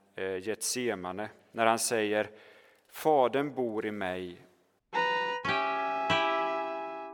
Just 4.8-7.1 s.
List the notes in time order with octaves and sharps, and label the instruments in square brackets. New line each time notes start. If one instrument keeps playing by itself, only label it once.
[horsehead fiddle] B4 A#5
[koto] C#4 G4 [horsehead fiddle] E5 G#5
[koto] E4 G4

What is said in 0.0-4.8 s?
eh, Getsemane, när han säger Fadern bor i mig